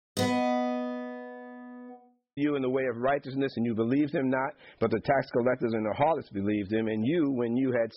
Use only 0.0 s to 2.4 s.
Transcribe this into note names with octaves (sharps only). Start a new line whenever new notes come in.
B3 D#5